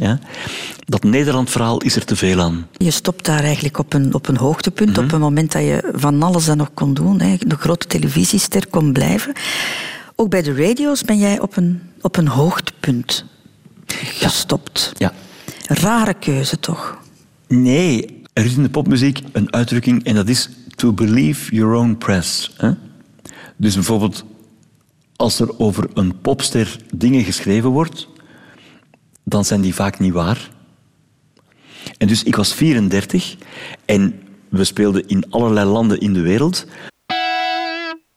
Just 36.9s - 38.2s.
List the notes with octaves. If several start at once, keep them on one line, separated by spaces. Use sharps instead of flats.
E4 F#5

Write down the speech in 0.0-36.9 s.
Ja, dat Nederland-verhaal is er te veel aan. Je stopt daar eigenlijk op een, op een hoogtepunt. Op een moment dat je van alles dat nog kon doen. Hè. De grote televisiester kon blijven. Ook bij de radio's ben jij op een, op een hoogtepunt gestopt. Ja. Rare keuze toch? Nee, er is in de popmuziek een uitdrukking en dat is to believe your own press. Hè? Dus bijvoorbeeld, als er over een popster dingen geschreven wordt, dan zijn die vaak niet waar. En dus ik was 34 en we speelden in allerlei landen in de wereld.